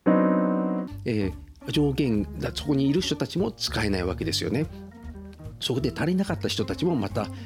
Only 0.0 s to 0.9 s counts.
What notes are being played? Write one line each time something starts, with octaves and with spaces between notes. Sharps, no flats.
F#3 B3 C4 D4 D#4